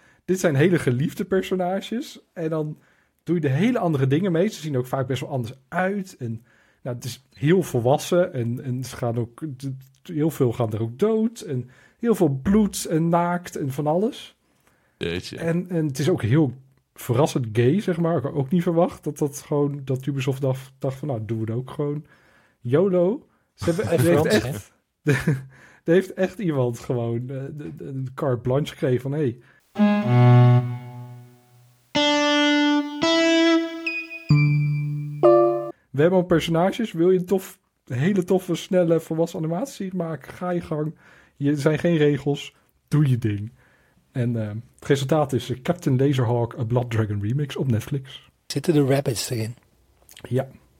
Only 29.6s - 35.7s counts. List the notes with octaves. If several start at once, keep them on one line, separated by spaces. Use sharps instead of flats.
G#3
B2
D4
E4
D#7
D3 D7
F4 D5